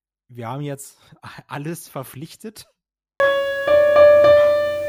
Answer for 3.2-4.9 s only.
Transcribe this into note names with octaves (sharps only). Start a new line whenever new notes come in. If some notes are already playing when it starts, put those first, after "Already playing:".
Already playing: C#5
D5
D5
D5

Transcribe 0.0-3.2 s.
wir haben jetzt alles verpflichtet